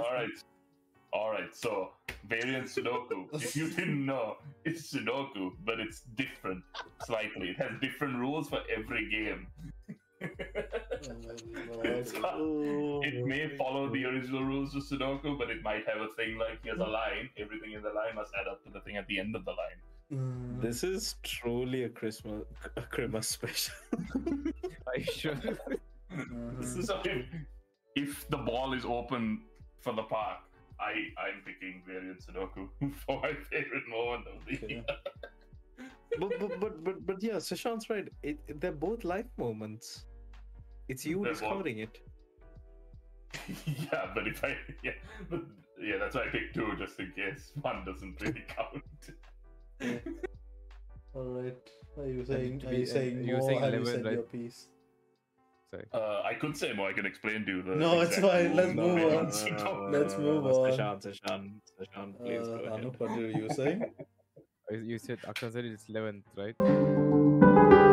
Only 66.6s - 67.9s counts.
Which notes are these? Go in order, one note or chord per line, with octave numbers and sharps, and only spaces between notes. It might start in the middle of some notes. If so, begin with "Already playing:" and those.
Already playing: G3 C5
D3
D3
D3
D3
D3
G3 B4
D3 G#4
D3 G4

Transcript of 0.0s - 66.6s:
All right. All right. So, variant Sudoku. if you didn't know, it's Sudoku, but it's different slightly. It has different rules for every game. It's it may follow the original rules of Sudoku, but it might have a thing like here's a line. Everything in the line must add up to the thing at the end of the line. Mm. This is truly a Christmas a Christmas special. Are you sure? Mhm. So if, if the ball is open for the park, I I'm picking variant Sudoku for my favorite moment of the Okay. year. but, but but but but yeah, Seshan's right. It, they're both life moments. It's you They're both- discovering it. yeah, but if I yeah, but yeah, that's why I picked two just in case one doesn't really count. All right. Are you saying? Are you saying you were more? saying have you said right? your piece? Sorry. Uh, I could say more. I can explain to you the. No, it's fine. Let's of move variant on. Sudoku. Let's move on. Seshan, Seshan, Seshan, please Uh, go ahead. Anuk, what were you saying? Uh, You said Akshan said it's 11th, right?